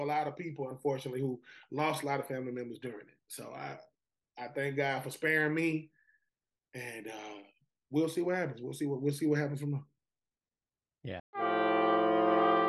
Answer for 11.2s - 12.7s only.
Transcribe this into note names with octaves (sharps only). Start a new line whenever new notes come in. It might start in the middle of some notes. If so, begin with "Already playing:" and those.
A2 F3 G4
G4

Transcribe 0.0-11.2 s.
lot of people, unfortunately, who lost a lot of family members during it. So I I thank God for sparing me. And uh we'll see what happens. We'll see what we'll see what happens from there. Yeah,